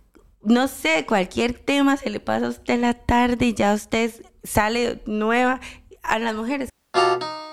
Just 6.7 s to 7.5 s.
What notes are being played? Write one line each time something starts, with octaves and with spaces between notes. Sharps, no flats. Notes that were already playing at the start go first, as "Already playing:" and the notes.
B2 F4 G4 A4 A#5
D#4